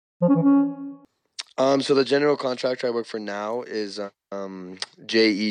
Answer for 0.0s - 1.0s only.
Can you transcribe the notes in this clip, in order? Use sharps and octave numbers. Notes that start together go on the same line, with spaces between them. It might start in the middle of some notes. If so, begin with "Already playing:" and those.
F3
C#4
E3
C#4